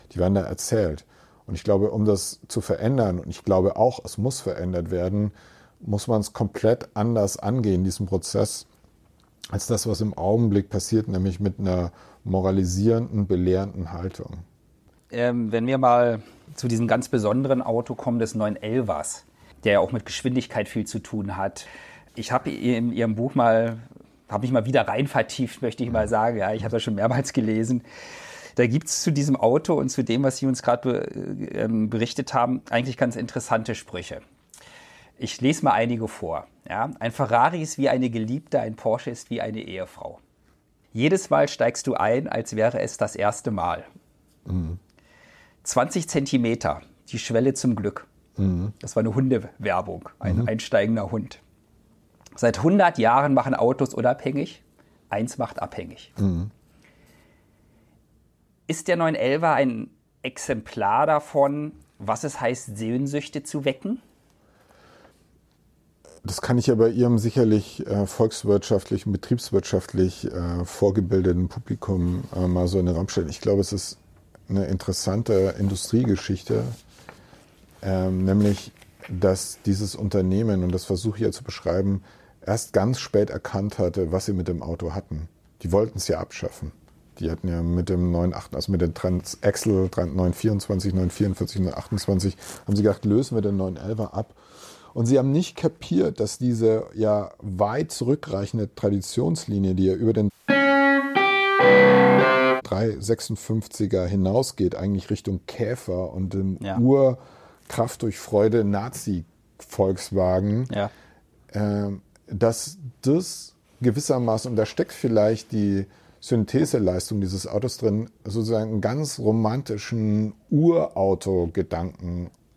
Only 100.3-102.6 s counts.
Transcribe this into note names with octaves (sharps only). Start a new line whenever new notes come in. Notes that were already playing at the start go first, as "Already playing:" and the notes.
C#4
G4
C2 B4
G4 C5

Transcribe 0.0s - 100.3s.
die werden da erzählt. Und ich glaube, um das zu verändern, und ich glaube auch, es muss verändert werden, muss man es komplett anders angehen, diesen Prozess, als das, was im Augenblick passiert, nämlich mit einer moralisierenden, belehrenden Haltung. Ähm, wenn wir mal zu diesem ganz besonderen Auto kommen, des 911ers, der ja auch mit Geschwindigkeit viel zu tun hat ich habe in Ihrem Buch mal, habe mich mal wieder rein vertieft, möchte ich mal sagen. Ja, ich habe das schon mehrmals gelesen. Da gibt es zu diesem Auto und zu dem, was Sie uns gerade äh, berichtet haben, eigentlich ganz interessante Sprüche. Ich lese mal einige vor. Ja, ein Ferrari ist wie eine Geliebte, ein Porsche ist wie eine Ehefrau. Jedes Mal steigst du ein, als wäre es das erste Mal. Mhm. 20 Zentimeter, die Schwelle zum Glück. Mhm. Das war eine Hundewerbung, ein mhm. einsteigender Hund. Seit 100 Jahren machen Autos unabhängig. Eins macht abhängig. Mhm. Ist der 911er ein Exemplar davon, was es heißt, Sehnsüchte zu wecken? Das kann ich ja bei Ihrem sicherlich äh, volkswirtschaftlich und betriebswirtschaftlich äh, vorgebildeten Publikum äh, mal so in den Raum stellen. Ich glaube, es ist eine interessante Industriegeschichte, ähm, nämlich, dass dieses Unternehmen, und das versuche ich ja zu beschreiben, erst ganz spät erkannt hatte, was sie mit dem Auto hatten. Die wollten es ja abschaffen. Die hatten ja mit dem 928, also mit den Transaxle 924, 944, 928, haben sie gedacht, lösen wir den 911er ab. Und sie haben nicht kapiert, dass diese ja weit zurückreichende Traditionslinie, die ja über den